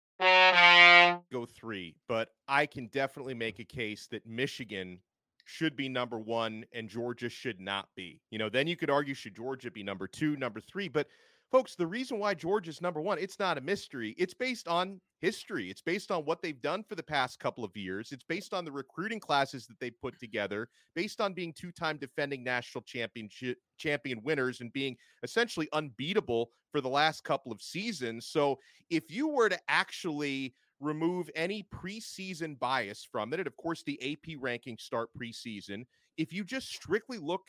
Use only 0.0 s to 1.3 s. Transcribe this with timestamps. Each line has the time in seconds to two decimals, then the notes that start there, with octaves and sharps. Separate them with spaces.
0.21 F#3
0.52 F3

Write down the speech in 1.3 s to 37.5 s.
go three, but I can definitely make a case that Michigan should be number one and Georgia should not be. You know, then you could argue should Georgia be number two, number three, but folks, the reason why Georgia's number one, it's not a mystery. It's based on history. It's based on what they've done for the past couple of years. It's based on the recruiting classes that they put together, based on being two-time defending national championship champion winners and being essentially unbeatable for the last couple of seasons. So if you were to actually remove any preseason bias from it, and of course the AP rankings start preseason, if you just strictly look